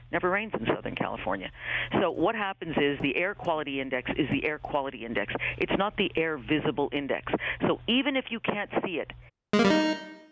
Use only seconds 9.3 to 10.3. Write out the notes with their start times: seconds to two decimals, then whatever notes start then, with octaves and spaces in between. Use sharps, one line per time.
9.53 G#3
9.59 A#3
9.65 G3
9.70 D#4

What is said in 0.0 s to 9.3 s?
Never rains in Southern California. So what happens is the air quality index is the air quality index. It's not the air visible index. So even if you can't see it,